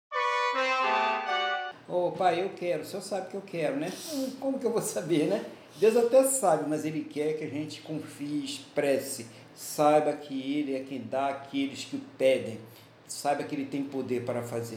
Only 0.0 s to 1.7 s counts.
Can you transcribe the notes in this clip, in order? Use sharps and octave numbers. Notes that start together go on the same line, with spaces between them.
B4 D5 C#6
C4
A3 B3 G4 G#4 A5
F#4 G4 D5 F#5